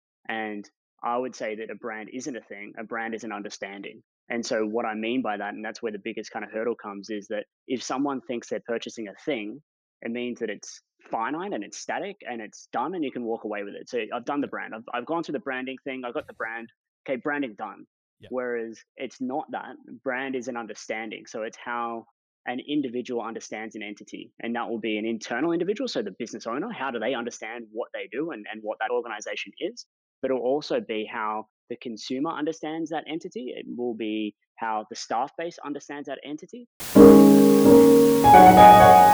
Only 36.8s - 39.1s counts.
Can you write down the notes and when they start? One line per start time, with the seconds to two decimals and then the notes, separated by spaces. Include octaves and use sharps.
36.95 D#3 G#3 C#4
37.64 D#3 A#3 C#4
38.24 G#5
38.34 F#3 D#4 C#5 F#5
38.46 F#5
38.57 D#5 G#5
38.71 D#5
38.80 C#5 F#5